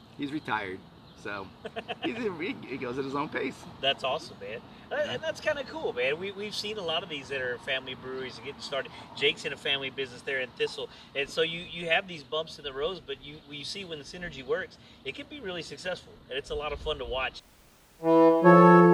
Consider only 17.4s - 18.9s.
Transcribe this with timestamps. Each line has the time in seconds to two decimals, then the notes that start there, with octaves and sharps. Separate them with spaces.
18.02 E3
18.44 F3 A4 C#5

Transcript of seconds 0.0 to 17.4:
he's retired, so he's, he, he goes at his own pace. That's awesome, man. Uh, And that's kind of cool, man. We, we've seen a lot of these that are family breweries getting started. Jake's in a family business there in Thistle. And so you, you have these bumps in the roads, but you, you see when the synergy works, it can be really successful. And it's a lot of fun to watch.